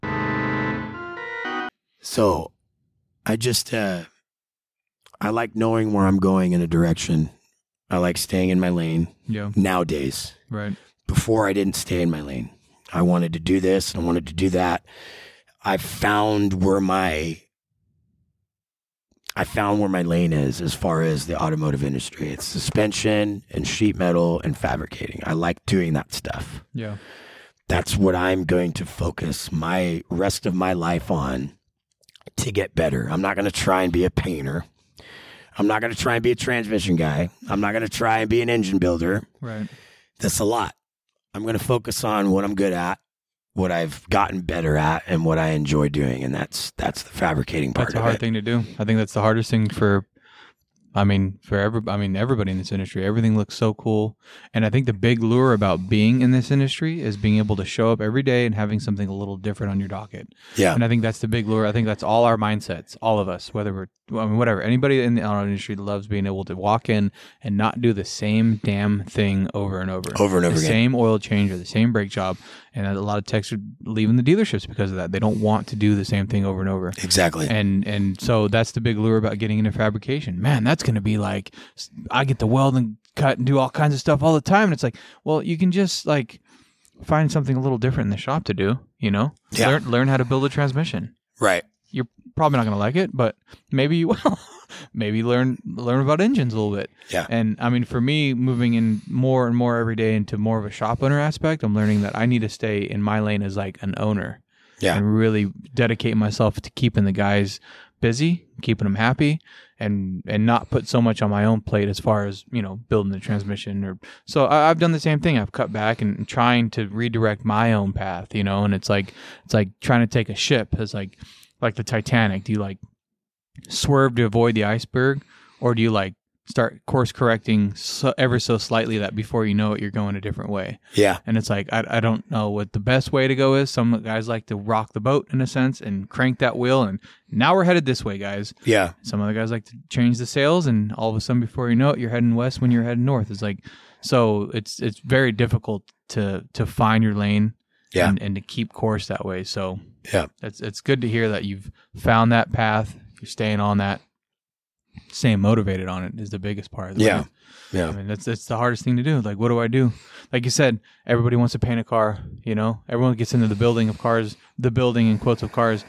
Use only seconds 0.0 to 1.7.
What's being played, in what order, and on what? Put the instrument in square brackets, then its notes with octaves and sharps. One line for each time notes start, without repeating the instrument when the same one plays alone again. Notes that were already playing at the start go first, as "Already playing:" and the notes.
[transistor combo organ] D#2 G#2 C3 A3 B4
F4
A#4 B4
B3 D#4 F#4 F#5 G5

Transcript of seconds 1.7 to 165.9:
So I just uh I like knowing where I'm going in a direction. I like staying in my lane yeah. nowadays. Right. before I didn't stay in my lane. I wanted to do this and I wanted to do that. I found where my I found where my lane is as far as the automotive industry. It's suspension and sheet metal and fabricating. I like doing that stuff. Yeah. That's what I'm going to focus my rest of my life on to get better. I'm not going to try and be a painter. I'm not going to try and be a transmission guy. I'm not going to try and be an engine builder Right. that's a lot. I'm going to focus on what I'm good at, what I've gotten better at, and what I enjoy doing, and that's that's the fabricating part That's a of hard it. thing to do. I think that's the hardest thing for. I mean, for every, I mean, everybody in this industry, everything looks so cool, and I think the big lure about being in this industry is being able to show up every day and having something a little different on your docket. Yeah, And I think that's the big lure. I think that's all our mindsets, all of us, whether we're, I mean, whatever. Anybody in the auto industry loves being able to walk in and not do the same damn thing over and over. over and over the again. same oil change or the same brake job. And a lot of techs are leaving the dealerships because of that. They don't want to do the same thing over and over. Exactly. And and so that's the big lure about getting into fabrication. Man, that's going to be like I get to weld and cut and do all kinds of stuff all the time. And it's like, well, you can just like find something a little different in the shop to do. You know, Yeah. learn learn how to build a transmission. right. You're probably not going to like it, but maybe you will. maybe learn learn about engines a little bit. Yeah. And I mean, for me, moving in more and more every day into more of a shop owner aspect, I'm learning that I need to stay in my lane as like an owner Yeah. and really dedicate myself to keeping the guys busy, keeping them happy, and and not put so much on my own plate as far as you know building the transmission or so I, I've done the same thing. I've cut back and trying to redirect my own path, you know, and it's like it's like trying to take a ship. as like like the Titanic. Do you like swerve to avoid the iceberg, or do you like start course correcting so, ever so slightly that before you know it, you're going a different way? Yeah. And it's like I, I don't know what the best way to go is. Some guys like to rock the boat in a sense and crank that wheel, and now we're headed this way, guys. Yeah. Some other guys like to change the sails, and all of a sudden, before you know it, you're heading west when you're heading north. It's like so it's it's very difficult to to find your lane Yeah. and, and to keep course that way. So Yeah. it's it's good to hear that you've found that path. You're staying on that. Staying motivated on it is the biggest part. Of the Yeah. way. I Yeah. mean, that's that's the hardest thing to do. Like, what do I do? Like you said, everybody wants to paint a car. You know, everyone gets into the building of cars, the building in quotes of cars.